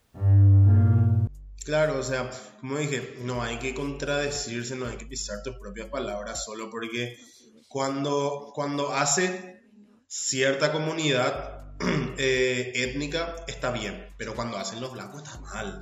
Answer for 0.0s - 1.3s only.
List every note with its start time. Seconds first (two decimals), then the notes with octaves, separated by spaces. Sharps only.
0.16 G2
0.63 A#2